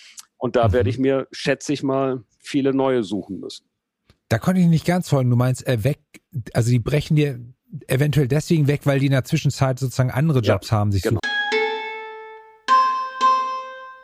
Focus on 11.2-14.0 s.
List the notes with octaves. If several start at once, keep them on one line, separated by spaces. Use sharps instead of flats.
G#5
A4
C5
C5